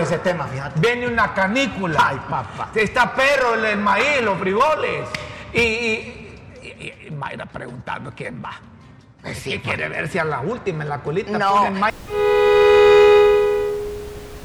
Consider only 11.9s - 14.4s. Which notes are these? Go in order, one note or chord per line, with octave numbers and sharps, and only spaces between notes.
G#4 B4